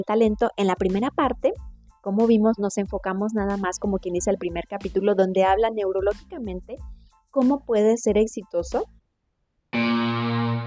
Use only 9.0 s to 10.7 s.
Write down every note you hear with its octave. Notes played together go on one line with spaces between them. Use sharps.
A#2